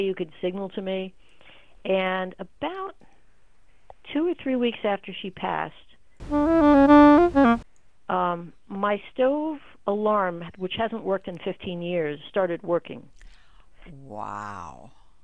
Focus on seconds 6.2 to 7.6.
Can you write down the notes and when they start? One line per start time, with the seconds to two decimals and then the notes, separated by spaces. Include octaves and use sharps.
6.30 D4
6.47 E4
6.61 D4
6.74 C#4
6.88 D4
7.18 F4
7.36 C#4
7.45 A#3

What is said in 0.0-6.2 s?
you could signal to me?" And about two or three weeks after she passed,